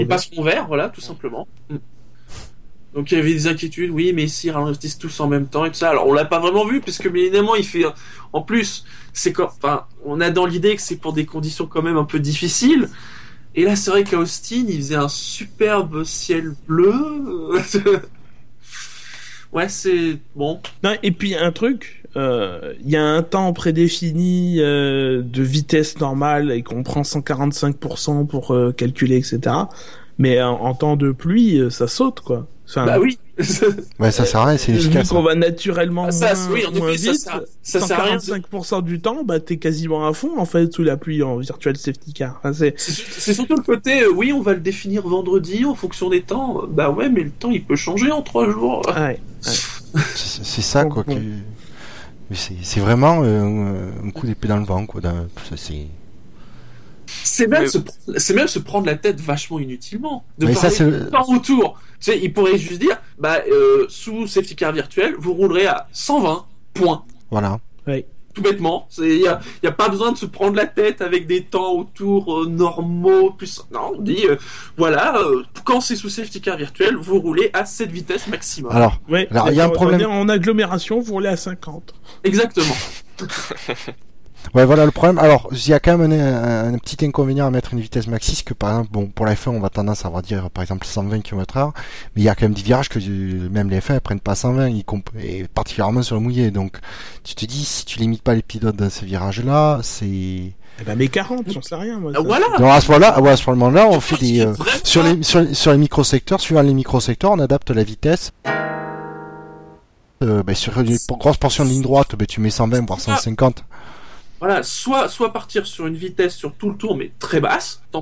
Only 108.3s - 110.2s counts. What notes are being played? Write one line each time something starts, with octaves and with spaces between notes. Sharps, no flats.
D#3 G#3 A#3 E4 B4